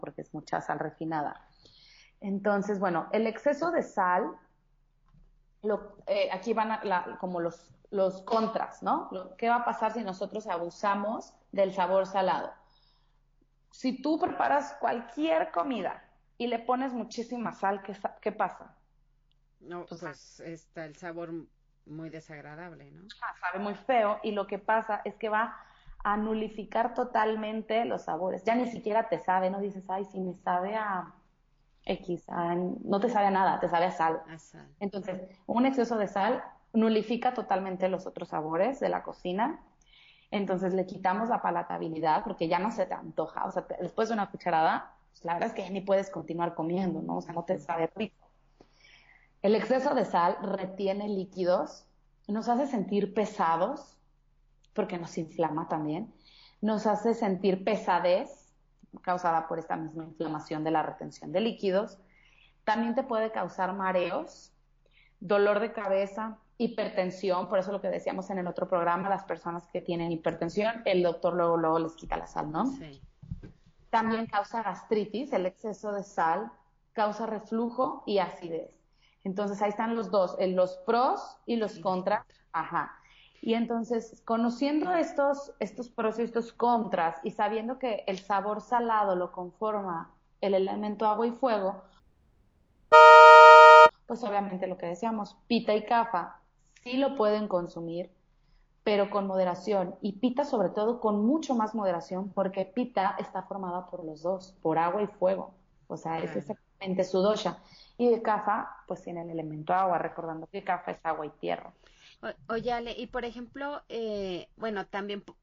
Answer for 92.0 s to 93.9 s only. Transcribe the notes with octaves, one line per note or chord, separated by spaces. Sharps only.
A#4 D#5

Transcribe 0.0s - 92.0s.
Porque es mucha sal refinada. Entonces, bueno, el exceso de sal, eh, aquí van a, como los, los contras, ¿no? ¿Qué va a pasar si nosotros abusamos del sabor salado? Si tú preparas cualquier comida y le pones muchísima sal, ¿qué, qué pasa? No, pues está el sabor muy desagradable, ¿no? Sabe muy feo y lo que pasa es que va a nulificar totalmente los sabores. Ya ni siquiera te sabe, no dices, ay, si me sabe a X, no te sabe a nada, te sabe a sal. a sal. Entonces, un exceso de sal nulifica totalmente los otros sabores de la cocina. Entonces le quitamos la palatabilidad porque ya no se te antoja. O sea, después de una cucharada, pues, la verdad es que ya ni puedes continuar comiendo, ¿no? O sea, no te sabe rico. El exceso de sal retiene líquidos, nos hace sentir pesados, porque nos inflama también, nos hace sentir pesadez, causada por esta misma inflamación de la retención de líquidos, también te puede causar mareos, dolor de cabeza, hipertensión, por eso lo que decíamos en el otro programa, las personas que tienen hipertensión, el doctor luego, luego les quita la sal, ¿no? Sí. También causa gastritis, el exceso de sal, causa reflujo y acidez. Entonces ahí están los dos, los pros y los contras. Ajá. Y entonces, conociendo estos, estos pros y estos contras y sabiendo que el sabor salado lo conforma el elemento agua y fuego,